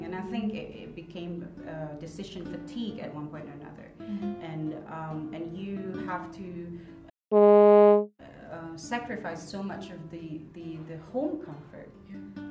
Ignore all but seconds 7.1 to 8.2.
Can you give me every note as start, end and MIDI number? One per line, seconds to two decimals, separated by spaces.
7.33 8.00 56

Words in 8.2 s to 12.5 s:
uh, sacrifice so much of the, the, the home comfort Yeah.